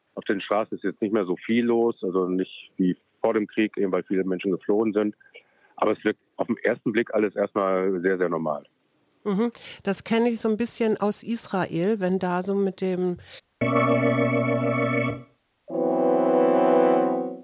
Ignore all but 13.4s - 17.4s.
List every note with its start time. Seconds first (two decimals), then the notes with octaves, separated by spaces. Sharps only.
13.61 B2 A#3 C#4 D5 E5 C#6
15.70 E3 F#3 B3 C4 C#5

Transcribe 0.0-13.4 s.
Auf den Straßen ist jetzt nicht mehr so viel los, also nicht wie vor dem Krieg, eben weil viele Menschen geflohen sind. Aber es wirkt auf den ersten Blick alles erstmal sehr, sehr normal. Mhm. Das kenne ich so ein bisschen aus Israel, wenn da so mit den